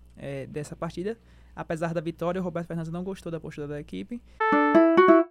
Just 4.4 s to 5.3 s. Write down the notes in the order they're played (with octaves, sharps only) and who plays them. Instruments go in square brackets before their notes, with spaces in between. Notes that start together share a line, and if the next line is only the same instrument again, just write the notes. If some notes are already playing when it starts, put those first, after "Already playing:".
Already playing: [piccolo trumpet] A4
[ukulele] D4
E4
F#4
E4